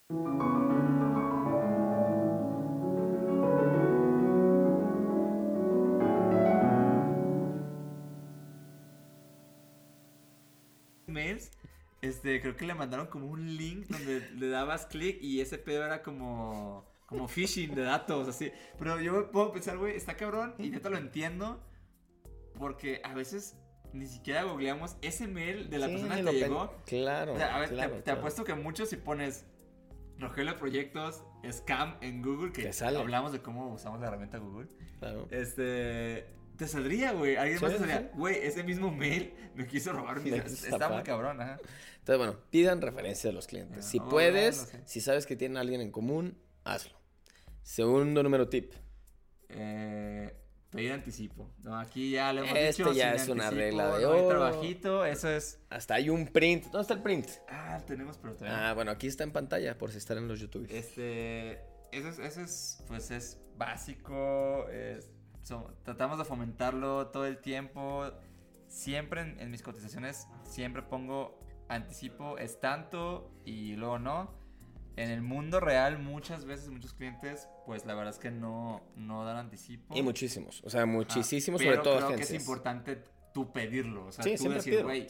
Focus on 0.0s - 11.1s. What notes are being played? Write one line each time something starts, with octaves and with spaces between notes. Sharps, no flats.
E3
C#3 D6
B3 C#6
C#4 D6
D3
C#4
A3 D6
A3 C#6
C#3 B5
A2 D5
G#3
A2
A3 D5
E3
E3
C#4
D3
C#4
F#3
A3
F#3
C#4 C#5
D3 B4
D3 A4
E3 F#4
B3
B3
F#3 F#4
F#3
C#4
E3 G#4
G#3 F#4
G#3 F#4
D4 E4
G#3
D4
F#3 F#4
B3
D4
A2 G#4
F#3
A2 E5
G#3 F#5
B2
C#4
D3
F#3
D3
D3